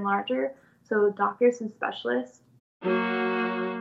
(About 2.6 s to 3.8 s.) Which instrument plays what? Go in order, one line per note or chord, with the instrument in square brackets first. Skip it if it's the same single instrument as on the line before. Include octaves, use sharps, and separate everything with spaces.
[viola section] F#3 [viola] A#3 F#4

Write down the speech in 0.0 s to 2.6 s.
larger so doctors and specialists